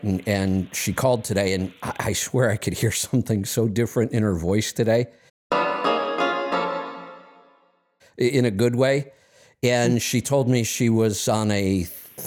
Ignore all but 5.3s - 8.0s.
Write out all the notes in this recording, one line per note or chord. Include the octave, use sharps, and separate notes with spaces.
E3 G3 B3 D4 F4
A#3 D#4 G#4 C#5
C#4 F4 G#4
F3 A#3 C#4 E4 A4